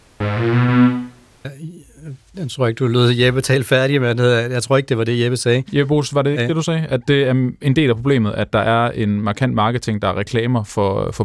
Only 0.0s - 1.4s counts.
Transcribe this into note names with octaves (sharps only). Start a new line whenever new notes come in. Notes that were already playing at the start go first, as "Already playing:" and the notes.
G#2
A#2
B2
B2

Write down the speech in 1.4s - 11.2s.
Øh, jeg tror ikke, du lød Jeppe tale færdig, men jeg tror ikke, det var det, Jeppe sagde. Jeppe Bos, var det ikke ja. det, du sagde? At det er en del af problemet, at der er en markant marketing, der er reklamer for, for